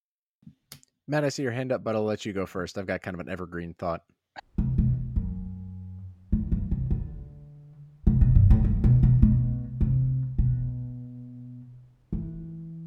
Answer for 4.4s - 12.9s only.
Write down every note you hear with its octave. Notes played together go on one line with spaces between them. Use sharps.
C3
B2
F#2
A2
G2
C3
D3
C3
B2
G2
A2
G2
B2
B2
B2
C3
B2
E3